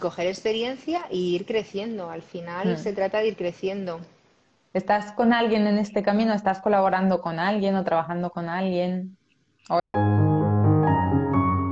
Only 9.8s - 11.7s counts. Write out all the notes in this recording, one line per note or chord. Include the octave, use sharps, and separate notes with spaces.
G#2 G#5
D#3
G#2
D#3
G#5
F#2 A#5
C#3
F#2 C#6